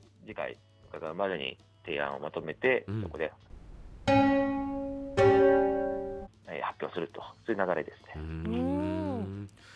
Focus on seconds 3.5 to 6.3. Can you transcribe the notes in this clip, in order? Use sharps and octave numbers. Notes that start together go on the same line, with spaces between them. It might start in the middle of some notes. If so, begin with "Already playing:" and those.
C#4
G3 C#4